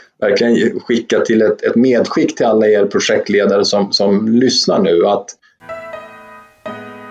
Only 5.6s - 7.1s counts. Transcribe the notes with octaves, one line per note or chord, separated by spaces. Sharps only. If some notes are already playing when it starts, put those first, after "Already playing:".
Already playing: A2 E3 B3
E5
D#5
A2 G#3 B3 D#5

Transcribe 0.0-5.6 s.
verkligen skicka till ett, ett medskick till alla er projektledare som, som lyssnar nu att